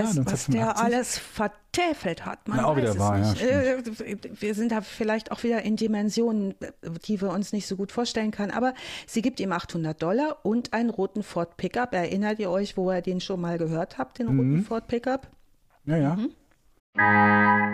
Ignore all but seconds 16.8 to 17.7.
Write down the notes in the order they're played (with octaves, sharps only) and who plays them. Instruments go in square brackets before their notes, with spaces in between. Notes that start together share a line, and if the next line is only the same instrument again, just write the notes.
[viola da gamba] G#2 [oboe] D#4 [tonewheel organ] G#5 B5